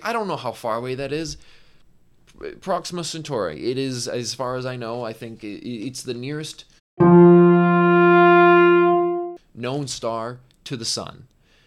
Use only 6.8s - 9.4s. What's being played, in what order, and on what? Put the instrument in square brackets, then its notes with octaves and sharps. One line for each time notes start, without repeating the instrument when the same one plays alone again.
[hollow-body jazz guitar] F3 [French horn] F4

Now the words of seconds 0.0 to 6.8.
I don't know how far away that is. Proxima Centauri. It is, as far as I know, I think it's the nearest